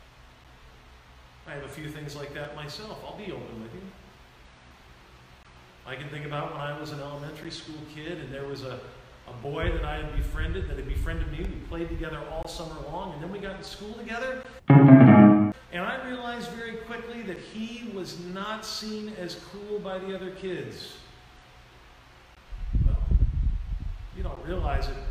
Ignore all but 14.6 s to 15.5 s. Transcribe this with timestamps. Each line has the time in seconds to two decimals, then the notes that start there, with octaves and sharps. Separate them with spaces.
14.70 C#3
14.88 C3
15.01 A#2
15.08 G#2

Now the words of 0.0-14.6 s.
I have a few things like that myself. I'll be open with you. I can think about when I was an elementary school kid and there was a a boy that I had befriended, that had befriended me. We played together all summer long, and then we got in school together,